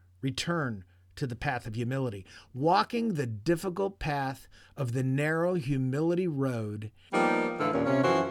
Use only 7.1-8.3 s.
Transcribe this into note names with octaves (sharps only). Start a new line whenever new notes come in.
F3 G3 A#3 B3 D#4 G4
A2 D3 E3 A4 F5
D#2 A#2 C#4
C3 C#4
F#2 E3 F3 F#4 C5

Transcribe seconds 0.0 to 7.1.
return to the path of humility. Walking the difficult path of the narrow humility road